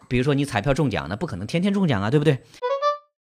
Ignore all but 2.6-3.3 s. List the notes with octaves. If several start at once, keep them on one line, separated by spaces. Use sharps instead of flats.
B4
C#5
D5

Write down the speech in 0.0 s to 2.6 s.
比如说你彩票中奖，那不可能天天中奖啊，对不对？